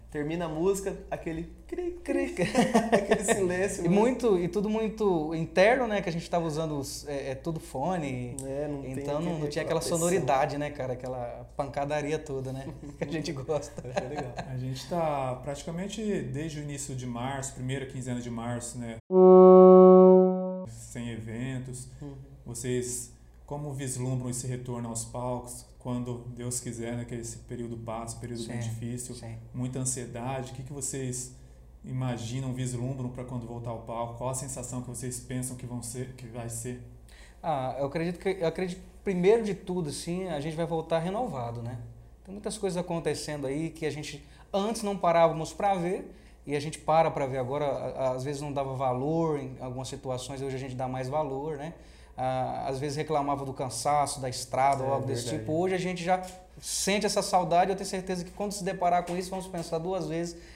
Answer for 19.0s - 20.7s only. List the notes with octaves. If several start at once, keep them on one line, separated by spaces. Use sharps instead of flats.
F#3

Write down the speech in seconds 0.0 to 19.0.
Termina a música, aquele cri, cri, aquele silêncio. E, muito, e tudo muito interno, né? Que a gente estava usando é, é, tudo fone. É, não então não, não tinha aquela pressão. sonoridade, né, cara? Aquela pancadaria toda, né? que a gente gosta. É legal. A gente está praticamente desde o início de março, primeira quinzena de março, né?